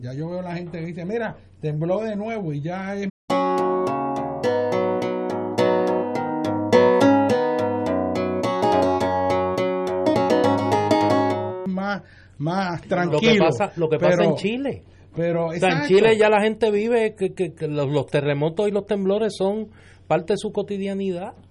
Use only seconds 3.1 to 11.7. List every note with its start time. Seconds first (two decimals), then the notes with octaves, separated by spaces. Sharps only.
3.30 F#3 C#4 F#4
3.58 D#2
3.87 C#3
4.16 D#2
4.44 G#2 B3 D#4
4.72 F#3
5.02 F#3
5.30 G#2
5.58 F#3 B3 D#4
5.87 G#2
6.15 D#3
6.44 G#2
6.73 F#3 B3 D#4
7.01 G#2 C#4
7.29 D#3 B3 D#4
7.59 G#2
7.86 F#2
8.15 F#3
8.43 F#3 C#4 F#4
8.62 D#4 G#4
8.72 F#2
8.82 C#4 F#4
9.00 F#2 C#4
9.30 F#3
9.58 F#3
9.87 F#2
10.06 D#4
10.16 F#3 C#4
10.30 B3 D#4
10.44 G#2 C#4 F#4
10.58 C#4 F#4
10.72 D#3 D#4 G#4
10.91 D#4 G#4
11.01 G#2
11.10 C#4 F#4
11.30 F#3